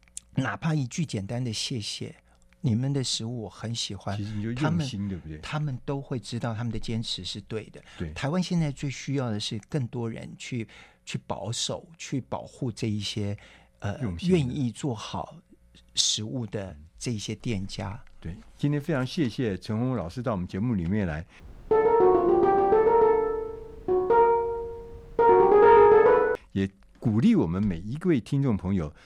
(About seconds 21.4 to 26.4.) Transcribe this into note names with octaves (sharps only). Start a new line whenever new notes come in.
A4
A#4
F#4
F4
G4
G4
G4
A4
A#4
A4
F#4
A#4
A#4
F#4
G4
G#4
A#4
G#4
A4
B4